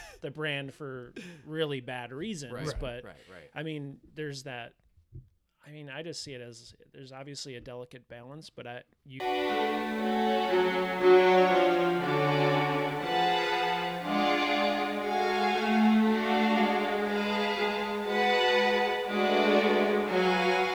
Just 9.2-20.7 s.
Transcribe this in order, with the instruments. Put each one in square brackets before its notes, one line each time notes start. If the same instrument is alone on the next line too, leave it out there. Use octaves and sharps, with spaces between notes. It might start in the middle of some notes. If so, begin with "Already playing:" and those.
Already playing: [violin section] D4 F#4 B4
[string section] A3
[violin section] C#4 F#4 A4
[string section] F#3
[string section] F#3 [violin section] D4 F#4 C#5
[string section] F3
[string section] D3 [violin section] C#4 F#4 A4 D5
[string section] F3 [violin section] G#4 B4 F#5 A5
[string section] G#3 [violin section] D4 F4 G#4 D5 F#5
[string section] G#3
[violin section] F#4 A4 F5 G#5
[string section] A3
[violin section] D4 F#4 A4 F5
[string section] G#3
[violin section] G#4 B4 F5 A5
[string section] G#3
[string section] G#3 [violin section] F#4 B4 F#5 A5
[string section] G#3 [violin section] A3 D4 F#4 B4 D5
[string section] F#3 [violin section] F#4 B4 F5 G#5